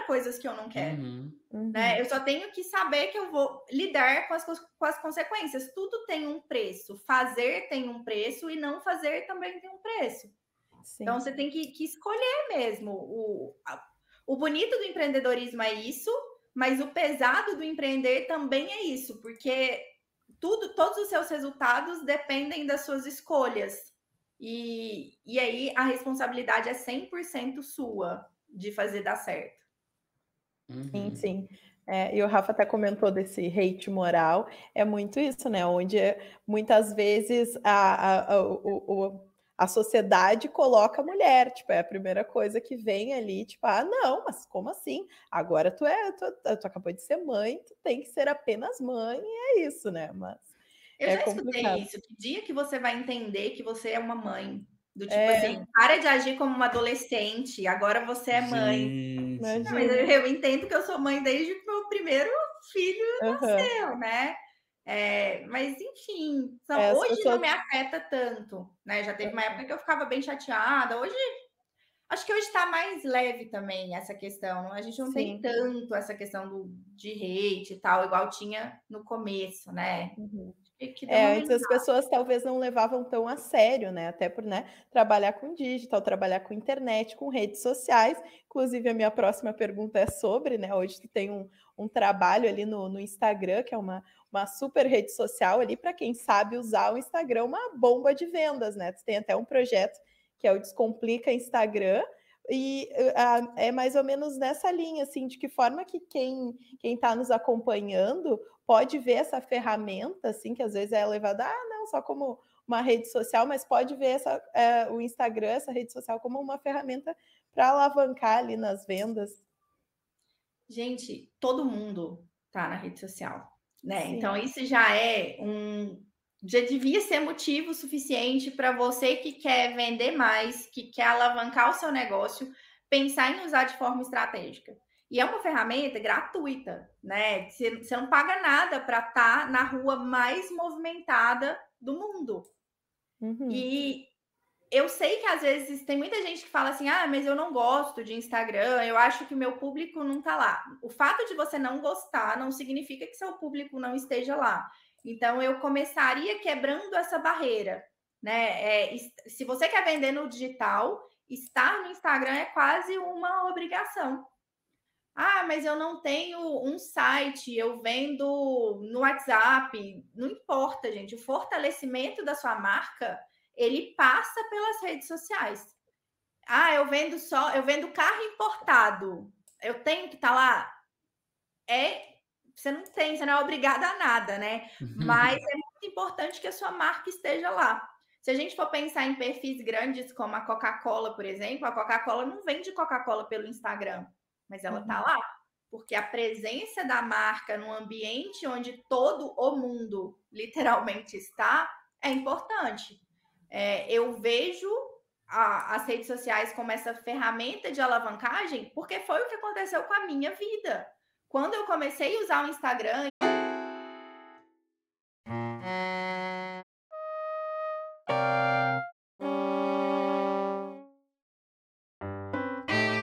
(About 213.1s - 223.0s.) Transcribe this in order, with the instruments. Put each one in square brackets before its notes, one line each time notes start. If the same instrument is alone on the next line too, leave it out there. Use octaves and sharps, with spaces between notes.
[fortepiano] C4 E4 F#4 G#4 A4
[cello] A#2
F#3
[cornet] D#5
[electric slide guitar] C3 A#4 C#5 [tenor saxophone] D5 [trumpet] F5 [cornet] G5
[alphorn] G3 [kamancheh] C#4
[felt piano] G2
C4 C#4 B4
[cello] A2 G4 [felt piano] D#4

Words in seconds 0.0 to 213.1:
coisas que eu não quero. Uhum. Uhum. Né? Eu só tenho que saber que eu vou lidar com as, com as consequências. Tudo tem um preço. Fazer tem um preço e não fazer também tem um preço. Sim. Então você tem que, que escolher mesmo. O, a- o bonito do empreendedorismo é isso, mas o pesado do empreender também é isso, porque tudo, todos os seus resultados dependem das suas escolhas. E, e aí a responsabilidade é 100% sua de fazer dar certo. Sim, Uhum. sim. É, e o Rafa até comentou desse hate moral, é muito isso, né? Onde muitas vezes a, a, a, o- o- a sociedade coloca a mulher, tipo, é a primeira coisa que vem ali, tipo, ah, não, mas como assim? Agora tu é, tu, tu acabou de ser mãe, tu tem que ser apenas mãe, e é isso, né? Mas Eu É já escutei complicado. isso. Que dia que você vai entender que você é uma mãe? Do tipo É. assim, para de agir como uma adolescente, agora você é mãe. Não, mas eu, eu entendo que eu sou mãe desde que meu primeiro filho aham, nasceu, né? É, mas enfim, são- É, hoje pessoas- não me afeta tanto, né? Já teve uma época que eu ficava bem chateada. Hoje acho que hoje está mais leve também essa questão. A gente não tem Sim. tanto essa questão do, de hate e tal, igual tinha no começo, né? uhum. É, antes as pessoas talvez não levavam tão a sério, né? Até por né, trabalhar com digital, trabalhar com internet, com redes sociais. Inclusive, a minha próxima pergunta é sobre, né? Hoje tu tem um, um trabalho ali no, no Instagram, que é uma, uma super rede social ali, para quem sabe usar o Instagram, uma bomba de vendas, né? Tu tem até um projeto que é o Descomplica Instagram. E ah, é mais ou menos nessa linha, assim, de que forma que quem quem está nos acompanhando pode ver essa ferramenta, assim, que às vezes é levada, ah, não, só como uma rede social, mas pode ver essa, é, o Instagram, essa rede social, como uma ferramenta para alavancar ali nas vendas. Gente, todo mundo tá na rede social. né? Sim. Então isso já é um já devia ser motivo suficiente para você que quer vender mais, que quer alavancar o seu negócio, pensar em usar de forma estratégica. E é uma ferramenta gratuita, né? Você, não paga nada para estar tá na rua mais movimentada do mundo. Uhum. E eu sei que às vezes tem muita gente que fala assim: ah, mas eu não gosto de Instagram, eu acho que o meu público não está lá. O fato de você não gostar não significa que seu público não esteja lá. Então eu começaria quebrando essa barreira. Né? É, se você quer vender no digital, estar no Instagram é quase uma obrigação. Ah, mas eu não tenho um site, eu vendo no WhatsApp. Não importa, gente. O fortalecimento da sua marca, ele passa pelas redes sociais. Ah, eu vendo só, eu vendo carro importado. Eu tenho que estar tá lá. É, você não tem, você não é obrigada a nada, né? Mas é muito importante que a sua marca esteja lá. Se a gente for pensar em perfis grandes como a Coca-Cola, por exemplo, a Coca-Cola não vende Coca-Cola pelo Instagram mas ela está uhum. lá. Porque a presença da marca no ambiente onde todo o mundo literalmente está é importante. É, eu vejo a, as redes sociais como essa ferramenta de alavancagem, porque foi o que aconteceu com a minha vida. Quando eu comecei a usar o Instagram,